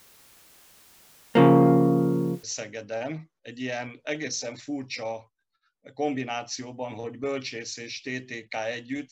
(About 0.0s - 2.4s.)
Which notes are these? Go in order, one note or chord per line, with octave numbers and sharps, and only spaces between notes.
C#3 F3 A#3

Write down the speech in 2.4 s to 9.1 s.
Szegeden, egy ilyen egészen furcsa kombinációban, hogy bölcsész és TTK együtt,